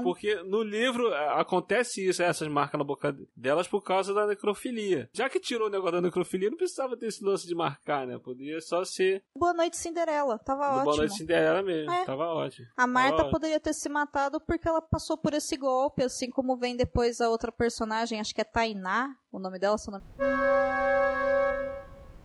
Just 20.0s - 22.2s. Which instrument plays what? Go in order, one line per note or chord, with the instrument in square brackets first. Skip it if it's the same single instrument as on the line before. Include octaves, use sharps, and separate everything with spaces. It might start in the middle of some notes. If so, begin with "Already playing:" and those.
[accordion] C4 C#5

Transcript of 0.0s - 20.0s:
Porque no livro a- acontece isso, essas marcas na boca delas por causa da necrofilia. Já que tirou o negócio da necrofilia, não precisava ter esse lance de marcar, né? Podia só ser Boa Noite Cinderela, tava do ótimo. Boa Noite Cinderela mesmo. É. Tava ótimo. A Marta Tava poderia ter se matado porque ela passou por esse golpe, assim como vem depois a outra personagem, acho que é Tainá, o nome dela, se eu não